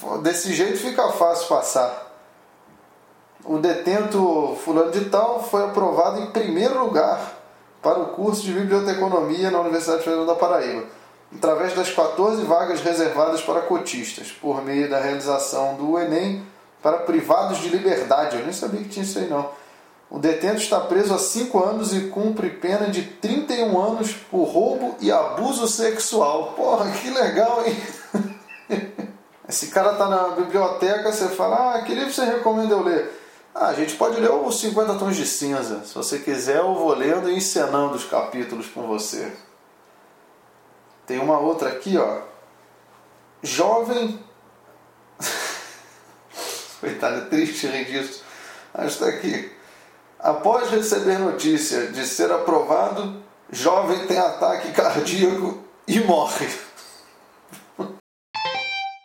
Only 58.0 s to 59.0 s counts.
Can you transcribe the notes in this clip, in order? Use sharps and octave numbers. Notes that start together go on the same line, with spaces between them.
A5
C5
G5